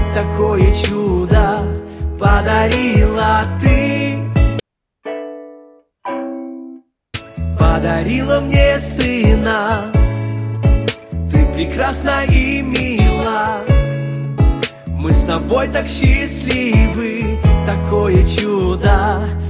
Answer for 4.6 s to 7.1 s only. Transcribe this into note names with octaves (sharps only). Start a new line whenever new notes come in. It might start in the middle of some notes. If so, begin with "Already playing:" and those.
D4 A4 B4 E5 F#5
C4 E4 C#5 F#5 G5 B5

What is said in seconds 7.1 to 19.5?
Подарила мне сына. Ты прекрасна и мила. Мы с тобой так счастливы. Такое чудо